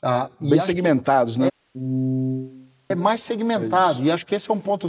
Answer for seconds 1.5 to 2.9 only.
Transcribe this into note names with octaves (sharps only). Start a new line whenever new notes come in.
C3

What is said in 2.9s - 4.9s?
É mais segmentado. É e acho que esse é um ponto.